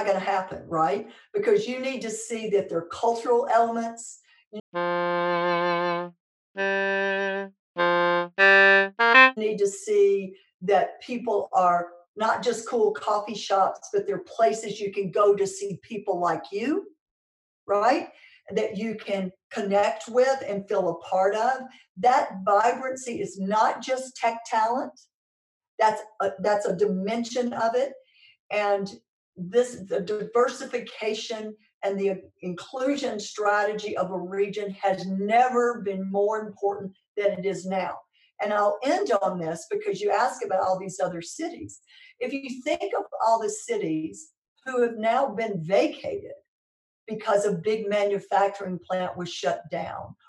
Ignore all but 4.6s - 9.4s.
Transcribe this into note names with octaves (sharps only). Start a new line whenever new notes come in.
F3
G3
F3
G3
A#3
C4